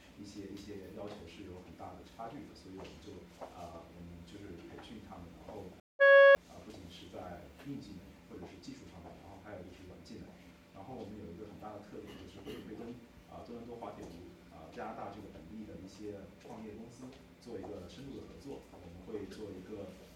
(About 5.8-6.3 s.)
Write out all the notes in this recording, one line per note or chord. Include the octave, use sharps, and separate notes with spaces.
C#5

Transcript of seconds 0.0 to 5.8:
一些一些要求是有很大的差距的，所以我们就啊，我们就是培训他们，然后